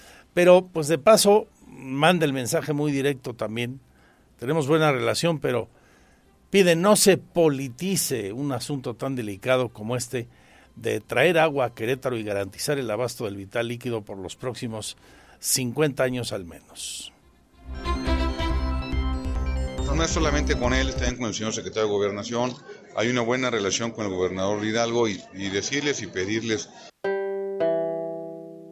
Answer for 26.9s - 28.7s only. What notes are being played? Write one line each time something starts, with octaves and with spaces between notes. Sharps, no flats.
G3
E3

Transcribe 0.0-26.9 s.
pero pues de paso manda el mensaje muy directo también. Tenemos buena relación, pero pide no se politice un asunto tan delicado como este de traer agua a Querétaro y garantizar el abasto del vital líquido por los próximos 50 años al menos no es solamente con él, también con el señor secretario de Gobernación. Hay una buena relación con el gobernador Hidalgo y, decirles y pedirles